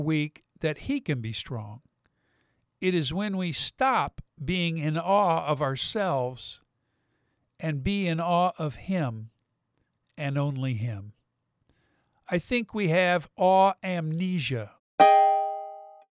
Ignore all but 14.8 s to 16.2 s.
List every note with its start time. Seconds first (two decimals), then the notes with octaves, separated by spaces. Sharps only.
15.00 G#4 D#5 G5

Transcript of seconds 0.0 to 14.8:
weak that He can be strong. it is when we stop being in awe of ourselves and be in awe of Him and only Him. I think we have awe amnesia